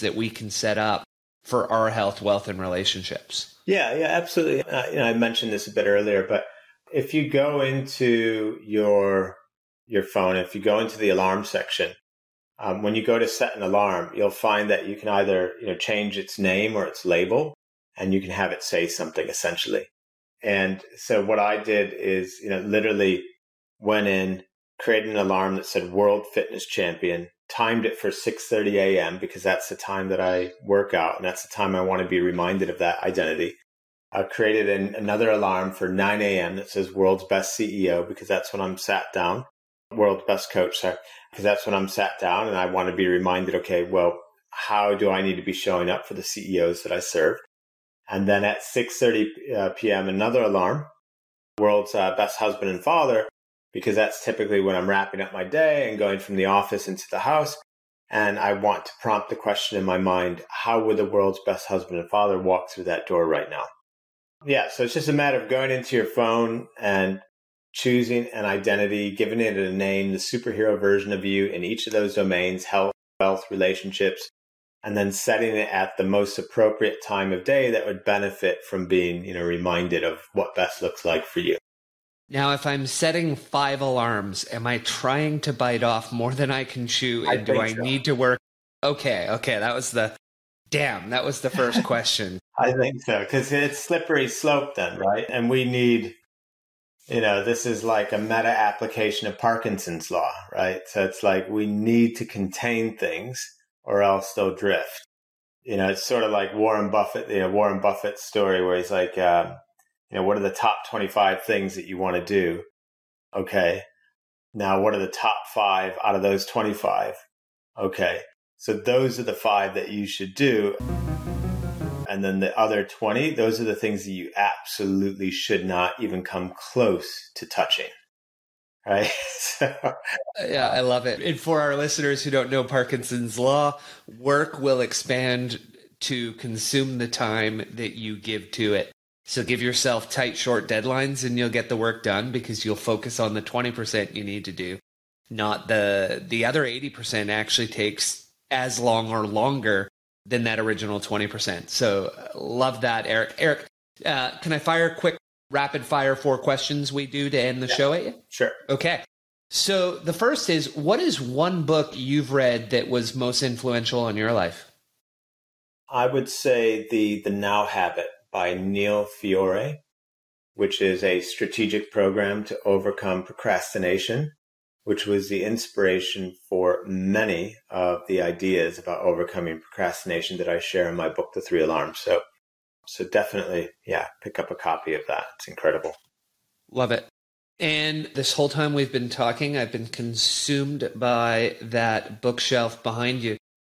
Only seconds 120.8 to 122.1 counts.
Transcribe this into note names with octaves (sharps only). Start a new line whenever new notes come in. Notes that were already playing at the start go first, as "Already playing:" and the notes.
Already playing: C#2 B2
F3
D#3
C#2 B2 F3
F#3
F3
F2 C#3 D#3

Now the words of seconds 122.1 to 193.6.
And then the other 20, those are the things that you absolutely should not even come close to touching. Right. so, yeah, I love it. And for our listeners who don't know Parkinson's law, work will expand to consume the time that you give to it. So give yourself tight, short deadlines and you'll get the work done because you'll focus on the 20% you need to do. Not the, the other 80% actually takes as long or longer than that original 20%. So love that, Eric. Eric, uh, can I fire quick rapid fire four questions we do to end the yeah, show at you? Sure. Okay. So the first is what is one book you've read that was most influential in your life? I would say the the Now Habit by Neil Fiore, which is a strategic program to overcome procrastination, which was the inspiration for many of the ideas about overcoming procrastination that I share in my book, The Three Alarms. So, so definitely, yeah, pick up a copy of that. It's incredible. Love it. And this whole time we've been talking, I've been consumed by that bookshelf behind you.